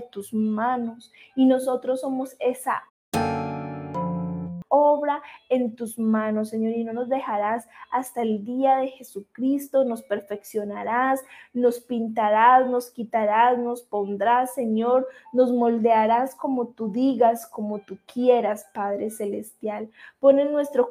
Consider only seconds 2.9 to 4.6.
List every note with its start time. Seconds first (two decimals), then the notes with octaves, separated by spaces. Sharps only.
3.13 F#2 D3 A#3 A4 G5 G#5
3.94 F3 C5 B5